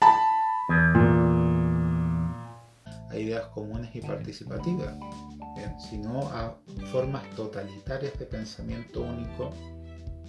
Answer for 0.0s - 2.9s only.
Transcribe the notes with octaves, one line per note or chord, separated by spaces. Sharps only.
A5 B5
E2
A#2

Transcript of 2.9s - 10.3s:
a ideas comunes y participativas, sino a formas totalitarias de pensamiento único